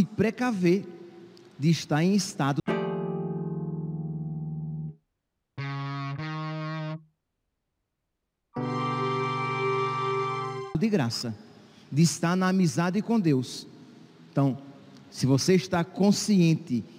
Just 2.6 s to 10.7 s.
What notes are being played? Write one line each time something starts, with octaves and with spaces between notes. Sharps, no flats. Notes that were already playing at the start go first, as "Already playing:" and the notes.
D#2 F3 A3 G4 G#4 D5
C#3
D#3
B2 D3 B3 G4 A4 A#5 C6 D6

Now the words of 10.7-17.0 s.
de graça, de estar na amizade com Deus. Então, se você está consciente